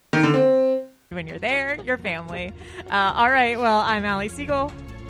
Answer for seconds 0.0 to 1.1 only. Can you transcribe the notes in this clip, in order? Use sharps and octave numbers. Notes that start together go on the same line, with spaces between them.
D#3
D3
C4